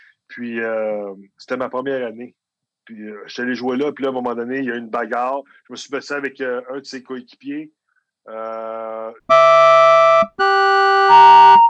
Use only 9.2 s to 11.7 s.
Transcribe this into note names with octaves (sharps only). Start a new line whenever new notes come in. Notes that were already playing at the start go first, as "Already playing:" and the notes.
E5 D6
G4 F#6
A#5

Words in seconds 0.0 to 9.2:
puis euh, c'était ma première année. Puis euh, je suis allé jouer là, puis là, à un moment donné, il y a eu une bagarre. Je me suis battu avec euh, un de ses coéquipiers, euh,